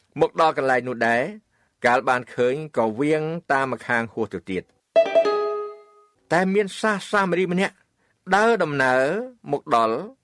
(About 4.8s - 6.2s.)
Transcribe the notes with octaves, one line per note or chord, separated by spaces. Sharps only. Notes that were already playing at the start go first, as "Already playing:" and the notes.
E5
G4
E5
G#4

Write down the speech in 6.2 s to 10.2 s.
តែមានសាសសាមារីម្នាក់ដើរដំណើរមកដល់